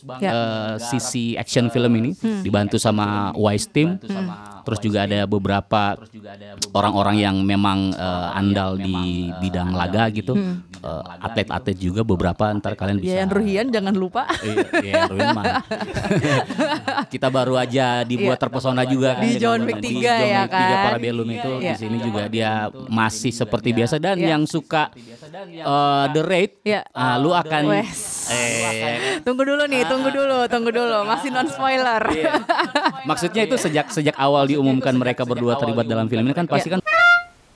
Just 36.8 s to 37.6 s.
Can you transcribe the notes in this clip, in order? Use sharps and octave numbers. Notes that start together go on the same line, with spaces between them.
D#5
E5
F5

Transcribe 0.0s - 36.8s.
Ya. eh, sisi action film ini dibantu sama Wise Team. Terus juga ada beberapa orang-orang yang memang eh, andal di bidang laga gitu. Eh, atlet-atlet juga beberapa ntar kalian bisa Yayan Ruhian jangan lupa. Iya, iya, mah. Kita baru aja dibuat terpesona juga kan Di John Wick di 3 John ya Wick 3 kan? Parabellum itu Iya. di sini juga dia masih seperti biasa dan Iya. yang suka eh, The Raid, Iya. ah, lu akan. Eh Tunggu dulu nih, tunggu dulu, tunggu dulu. Masih non spoiler. Iya. maksudnya itu sejak sejak awal diumumkan mereka berdua terlibat dalam film ini kan pasti kan